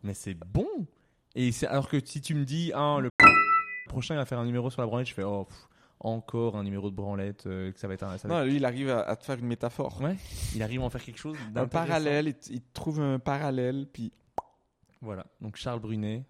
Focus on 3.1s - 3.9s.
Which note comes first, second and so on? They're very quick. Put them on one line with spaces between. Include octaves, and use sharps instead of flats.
B6 E6 D#7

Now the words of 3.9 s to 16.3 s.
prochain il va faire un numéro sur la branlette, je fais oh pff, encore un numéro de branlette euh, que ça va être un ça va Non, être- lui, il arrive à, à te faire une métaphore. Ouais, il arrive à en faire quelque chose Un parallèle, il, trouve un parallèle, puis Voilà. Donc Charles Brunet,